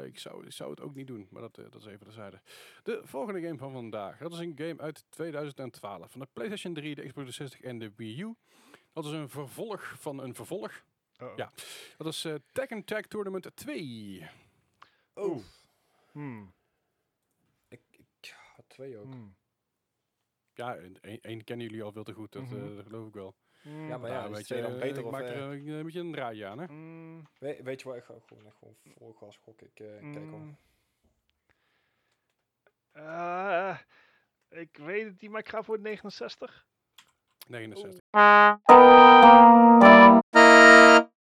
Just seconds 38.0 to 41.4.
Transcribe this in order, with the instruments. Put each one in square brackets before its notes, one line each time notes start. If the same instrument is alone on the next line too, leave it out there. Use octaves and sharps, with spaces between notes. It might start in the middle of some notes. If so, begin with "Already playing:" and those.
[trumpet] G#3
[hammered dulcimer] B3 A#4 D#5 [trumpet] G5
[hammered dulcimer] A#3
[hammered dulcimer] G3 E4 [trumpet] D5
[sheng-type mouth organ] A#3 E4 D#5 A#5 F6